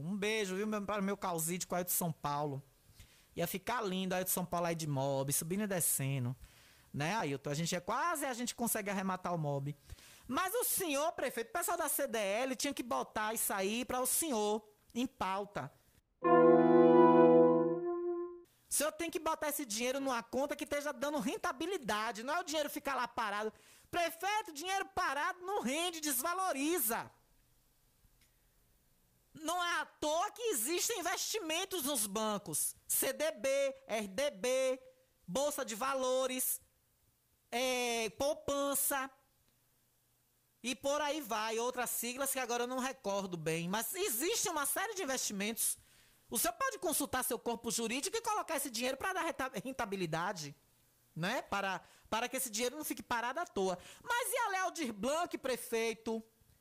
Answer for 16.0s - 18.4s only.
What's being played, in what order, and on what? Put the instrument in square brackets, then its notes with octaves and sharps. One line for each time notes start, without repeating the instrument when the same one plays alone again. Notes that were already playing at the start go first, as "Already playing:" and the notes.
[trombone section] E3 B3 B4 [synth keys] F4